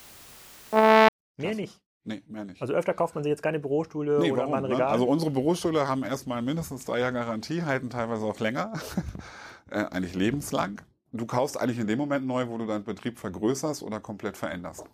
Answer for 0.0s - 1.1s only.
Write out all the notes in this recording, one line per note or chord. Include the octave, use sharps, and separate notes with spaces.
A3